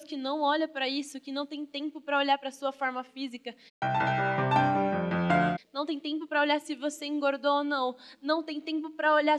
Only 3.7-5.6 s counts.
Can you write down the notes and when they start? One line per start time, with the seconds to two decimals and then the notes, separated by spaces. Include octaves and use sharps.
3.82 C2 G5
3.94 A5
4.00 C2
4.07 G5
4.18 G3
4.38 C3
4.51 A5
4.56 G2 G5
4.75 G3
4.92 F2
5.11 F2
5.29 D2 F5